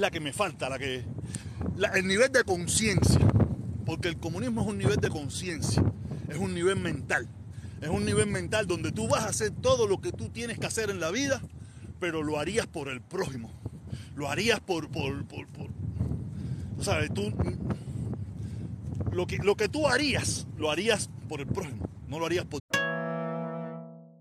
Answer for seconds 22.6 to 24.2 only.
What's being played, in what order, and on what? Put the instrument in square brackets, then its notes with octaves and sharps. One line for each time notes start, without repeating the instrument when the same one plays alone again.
[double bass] E3 A#3 [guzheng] C#5